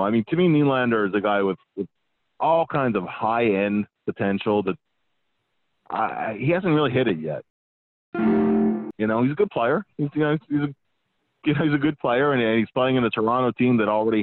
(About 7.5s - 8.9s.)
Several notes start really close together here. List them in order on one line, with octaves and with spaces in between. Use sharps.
F4 A3 D#4 G4